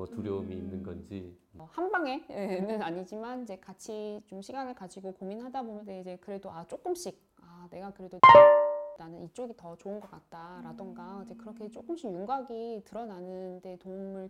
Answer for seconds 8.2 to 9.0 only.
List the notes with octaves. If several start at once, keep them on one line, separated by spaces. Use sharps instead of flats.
C6
A#5
D5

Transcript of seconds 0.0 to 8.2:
두려움이 있는 건지 어, 한 방에는 아니지만 이제 같이 좀 시간을 가지고 고민하다 보면 이제 그래도 아 조금씩 아 내가 그래도